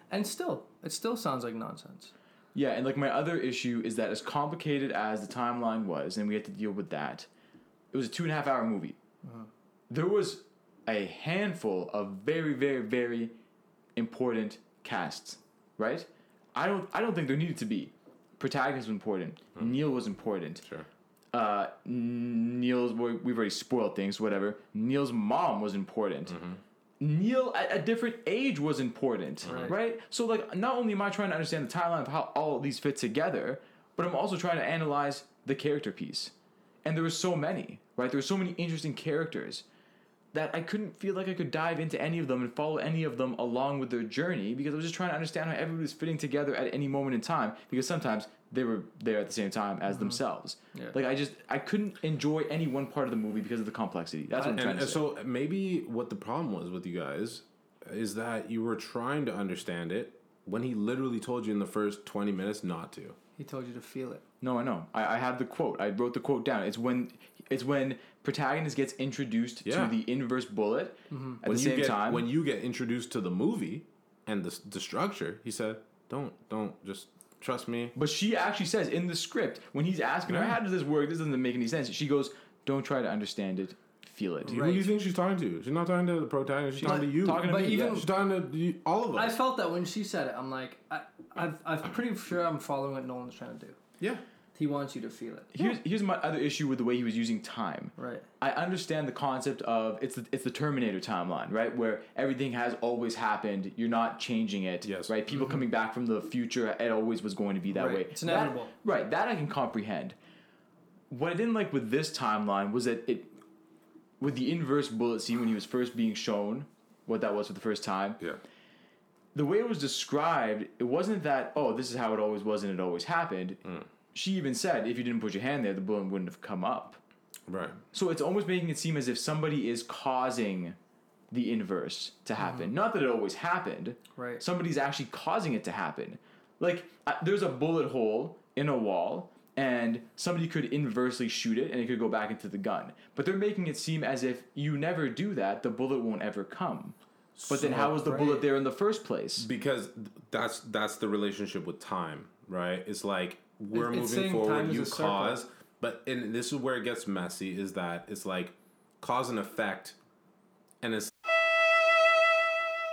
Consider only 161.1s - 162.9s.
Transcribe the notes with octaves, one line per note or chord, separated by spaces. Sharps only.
E5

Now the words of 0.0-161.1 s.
and still, it still sounds like nonsense. Yeah, and like my other issue is that as complicated as the timeline was, and we had to deal with that, it was a two and a half hour movie. Uh-huh. There was a handful of very, very, very important casts, right? I don't, I don't think there needed to be. Protagonist was important. Hmm. Neil was important. Sure. Uh, Neil's, we- we've already spoiled things, whatever. Neil's mom was important. Neil at a different age was important, Right. right. So like, not only am I trying to understand the timeline of how all of these fit together, but I'm also trying to analyze the character piece. And there were so many, right? There were so many interesting characters that I couldn't feel like I could dive into any of them and follow any of them along with their journey because I was just trying to understand how everybody was fitting together at any moment in time because sometimes they were there at the same time as mm-hmm. themselves. Yeah. Like I just I couldn't enjoy any one part of the movie because of the complexity. That's what I'm trying And to say. so maybe what the problem was with you guys is that you were trying to understand it when he literally told you in the first 20 minutes not to. He told you to feel it. No, I know. I, I have the quote. I wrote the quote down. It's when it's when protagonist gets introduced Yeah. to the inverse bullet mm-hmm. at when the you same get time. when you get introduced to the movie and the the structure, he said, "Don't don't just trust me." but she actually says in the script when he's asking her, "How does this work? This doesn't make any sense." She goes, "Don't try to understand it. Feel it." Who do Right. you think she's talking to? She's not talking to the protagonist. She's talking to you. talking to But me. even- yeah. she's talking to you, all of us. I felt that when she said it. I'm like, I, I've, I'm pretty sure I'm following what Nolan's trying to do. yeah. He wants you to feel it. Here's here's my other issue with the way he was using time. Right. I understand the concept of it's the, it's the Terminator timeline, right? Where everything has always happened. You're not changing it, Yes. right? People mm-hmm. coming back from the future, it always was going to be that Right. way. It's That- inevitable. right. That I can comprehend. What I didn't like with this timeline was that it, with the inverse bullet scene when he was first being shown what that was for the first time, Yeah. the way it was described, it wasn't that, oh, this is how it always was and it always happened. Mm. She even said, if you didn't put your hand there, the bullet wouldn't have come up. Right. So it's almost making it seem as if somebody is causing the inverse to happen. Not that it always happened. Right. Somebody's actually causing it to happen. Like uh, there's a bullet hole in a wall and somebody could inversely shoot it and it could go back into the gun. But they're making it seem as if you never do that, the bullet won't ever come. But then how was the Right. bullet there in the first place? because that's that's the relationship with time, right? It's like we're It's- moving forward, you a circle. cause, but and this is where it gets messy. Is that it's like cause and effect, and it's